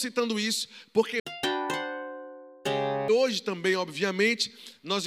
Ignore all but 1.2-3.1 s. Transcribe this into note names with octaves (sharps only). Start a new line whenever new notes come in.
F5
D4 F#4 B4 G5
C5 F#5
C#3 G#3 G4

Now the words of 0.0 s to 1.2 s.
citando isso? Porque